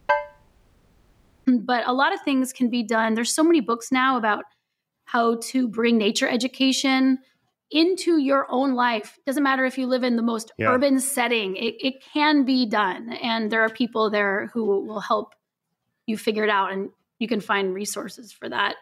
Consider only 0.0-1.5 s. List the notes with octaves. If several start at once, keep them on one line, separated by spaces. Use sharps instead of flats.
D5 A5 B5 G6 C7